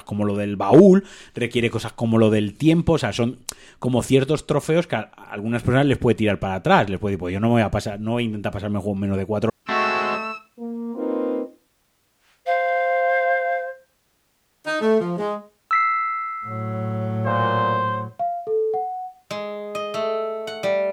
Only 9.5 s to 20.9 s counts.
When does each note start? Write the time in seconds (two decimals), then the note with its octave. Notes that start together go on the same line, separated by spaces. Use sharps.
9.69 G#3 A3 C4 F#4 E6
10.59 A#3
10.95 A#3 C4 D#4 F4 B4
12.46 C5 F5
14.66 D#4
14.81 A3
15.00 F3
15.18 G#3
15.71 E6 B6 C7
16.45 A2 F#3
17.25 A#2 C5
18.19 F5
18.47 A4
18.74 F#5
19.31 G#3
19.75 D#5
19.94 A3
20.47 F#5
20.63 G3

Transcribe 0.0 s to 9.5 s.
como lo del baúl, requiere cosas como lo del tiempo, o sea, son como ciertos trofeos que a a algunas personas les puede tirar para atrás, les puede decir, pues yo no me voy a pasar, no voy a intentar pasarme el juego en menos de cuatro